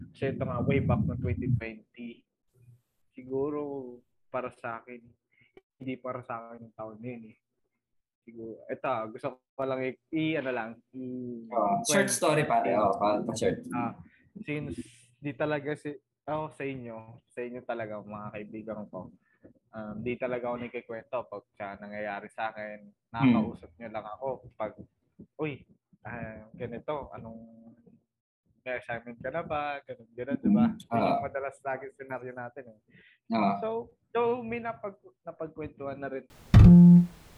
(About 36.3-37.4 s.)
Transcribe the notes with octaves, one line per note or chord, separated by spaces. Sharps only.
G#2
G2
F3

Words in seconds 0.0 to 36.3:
Kasi ito nga, way back no 2020, siguro para sa akin, hindi para sa akin yung taon na yun eh siguro. Ito, gusto ko lang i, i ano lang, i uh, short story pare. Oh, pa short. Ah, since di talaga si oh, sa inyo, sa inyo talaga mga kaibigan ko. Um, di talaga ako nagkikwento pag siya nangyayari sa akin. Nakakausap niyo lang ako pag, uy, uh, ganito, anong may assignment ka na ba? Ganun, ganun, di ba? Uh, madalas lagi scenario natin eh. Uh, so, so may napag, napagkwentuhan na rin